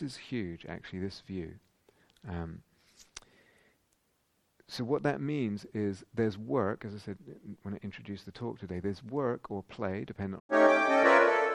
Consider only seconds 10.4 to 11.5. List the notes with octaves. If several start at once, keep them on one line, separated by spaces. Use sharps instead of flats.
A3 C#4 D#4 G4 C#5
G5 D6
C#4 A4 D#5 G5
F4 A#4 B4 C#5 D5 E5
A4